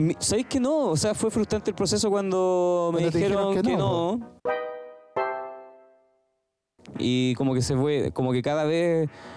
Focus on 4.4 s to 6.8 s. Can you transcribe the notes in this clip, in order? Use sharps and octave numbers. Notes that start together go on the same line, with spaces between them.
B4 D#5 G5 B5
G4 C5 E5 A5 C6